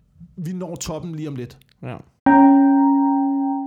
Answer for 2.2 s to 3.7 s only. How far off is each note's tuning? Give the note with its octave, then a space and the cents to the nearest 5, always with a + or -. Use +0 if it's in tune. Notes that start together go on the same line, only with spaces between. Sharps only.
C#4 +0 G5 +0 A#5 +0